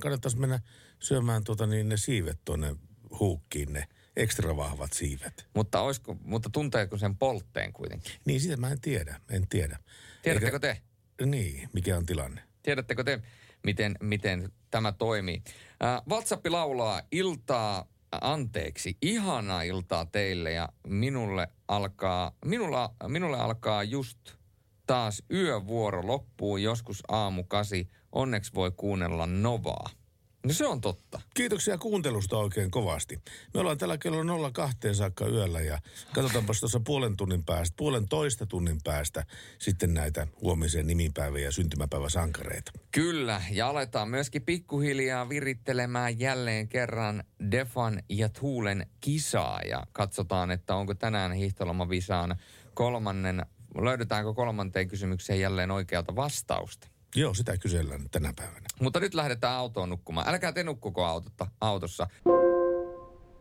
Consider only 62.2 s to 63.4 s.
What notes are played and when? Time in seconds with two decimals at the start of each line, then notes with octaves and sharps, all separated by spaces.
62.26 F4 C5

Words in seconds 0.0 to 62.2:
kannattaisi mennä syömään tuota niin ne siivet tuonne huukkiin, ne ekstra vahvat siivet. Mutta, olisiko, mutta tunteeko sen poltteen kuitenkin? Niin, sitä mä en tiedä, en tiedä. Tiedättekö te? Niin, mikä on tilanne? Tiedättekö te, miten, miten tämä toimii? Äh, WhatsApp laulaa iltaa anteeksi, ihanaa iltaa teille ja minulle alkaa, minulla, minulle alkaa just taas yövuoro loppuu joskus aamu kasi. Onneksi voi kuunnella Novaa. No se on totta. Kiitoksia kuuntelusta oikein kovasti. Me ollaan tällä kello 02 saakka yöllä ja katsotaanpas tuossa puolen tunnin päästä, puolen toista tunnin päästä sitten näitä huomisen nimipäivä- ja syntymäpäiväsankareita. Kyllä, ja aletaan myöskin pikkuhiljaa virittelemään jälleen kerran Defan ja Tuulen kisaa ja katsotaan, että onko tänään hiihtolomavisaan kolmannen, löydetäänkö kolmanteen kysymykseen jälleen oikealta vastausta. Joo, sitä kysellään tänä päivänä. Mutta nyt lähdetään autoon nukkumaan. Älkää te nukkuko autotta, autossa.